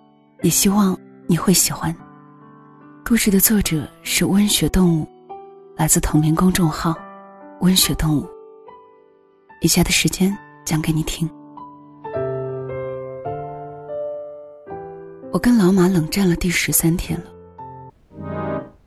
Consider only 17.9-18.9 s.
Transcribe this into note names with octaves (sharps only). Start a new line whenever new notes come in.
F#2 C3 D#3 G3 G#3 D#4